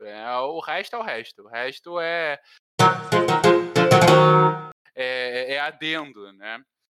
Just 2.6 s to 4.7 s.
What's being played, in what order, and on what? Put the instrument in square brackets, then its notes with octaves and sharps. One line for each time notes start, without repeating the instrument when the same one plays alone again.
[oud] D#3 F#3
F3 G#3
D#3 F#3
F3 G#3
D3 F3
D#3 F#3
F3
D#3 F#3